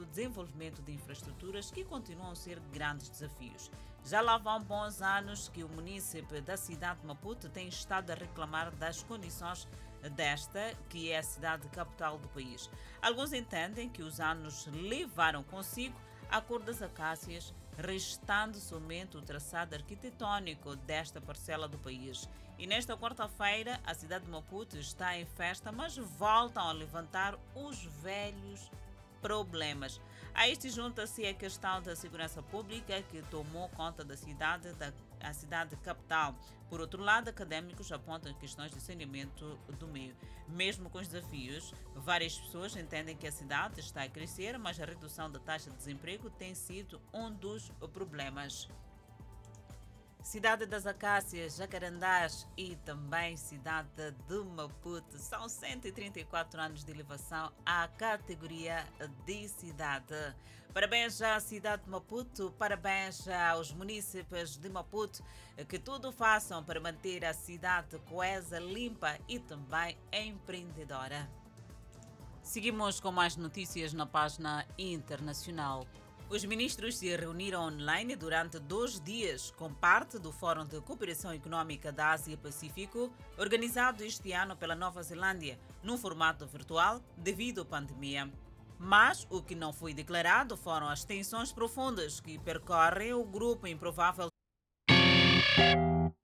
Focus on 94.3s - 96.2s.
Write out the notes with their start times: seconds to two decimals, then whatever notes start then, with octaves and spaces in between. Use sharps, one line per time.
94.89 F#2 C3 F3 C#5 D5
95.57 E2 G4 F5